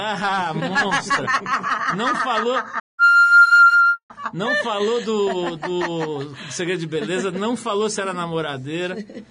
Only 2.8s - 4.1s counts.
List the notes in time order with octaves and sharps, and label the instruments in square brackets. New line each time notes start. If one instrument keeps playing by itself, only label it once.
[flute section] F6